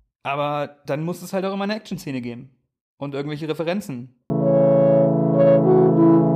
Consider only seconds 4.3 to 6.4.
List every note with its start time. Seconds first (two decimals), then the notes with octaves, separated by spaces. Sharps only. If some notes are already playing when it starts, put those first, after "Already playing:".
Already playing: C#3 E3 A3
4.40 C#5
5.33 C#5
5.64 F#4
5.96 E4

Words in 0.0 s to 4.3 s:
Aber dann muss es halt auch immer eine Action-Szene geben. Und irgendwelche Referenzen.